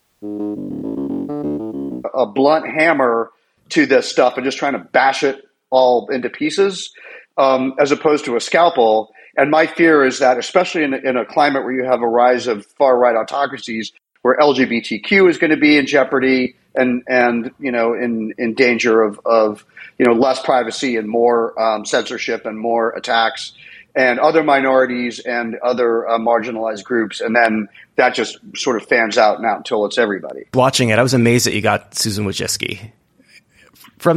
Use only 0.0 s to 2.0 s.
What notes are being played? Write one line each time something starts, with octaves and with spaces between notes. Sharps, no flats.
G#2
G#2
G1
D1
A1
C#2
F#1
D3
D2
A2
C#2
B1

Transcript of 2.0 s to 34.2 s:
a, blunt hammer to this stuff and just trying to bash it all into pieces, um, as opposed to a scalpel. And my fear is that, especially in, in a climate where you have a rise of far right autocracies, where LGBTQ is going to be in jeopardy and and you know in in danger of of you know less privacy and more um, censorship and more attacks and other minorities and other uh, marginalized groups. And then that just sort of fans out now until it's everybody. Watching it i was amazed that you got susan wojcicki. From